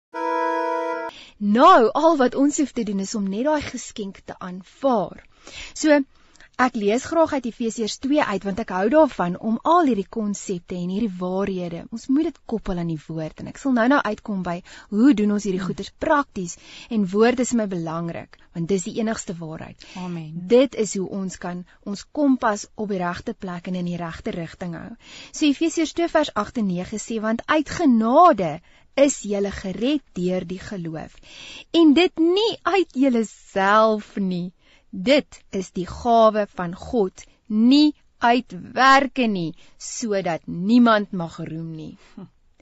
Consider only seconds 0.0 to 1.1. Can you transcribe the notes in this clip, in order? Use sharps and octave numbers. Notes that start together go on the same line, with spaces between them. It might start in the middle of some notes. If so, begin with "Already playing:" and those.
E4 A#4 B4